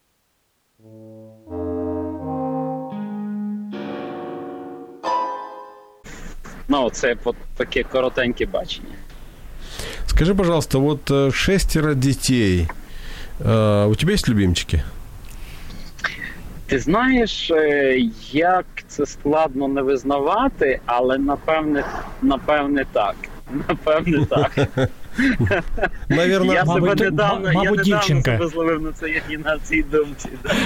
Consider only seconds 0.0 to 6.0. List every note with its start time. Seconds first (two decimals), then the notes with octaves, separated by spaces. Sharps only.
0.80 A2
1.48 F2 D#4
2.19 D#3 C4
2.92 G#3
3.73 C#4 D4 F4 F#4 A#4 D5
5.04 G#4 C5 A5 B5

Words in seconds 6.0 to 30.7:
Ну, це от таке коротеньке бачення. Скажи, пожалуйста, вот э, шестеро детей. Э, У тебя есть любимчики? Ти знаєш, е, як це складно не визнавати, але напевне, напевне так. Напевне так. Наверное, я себе мабуть, недавно, я мабуть, недавно дівчинка. себе зловив на цій, на цій думці. Да.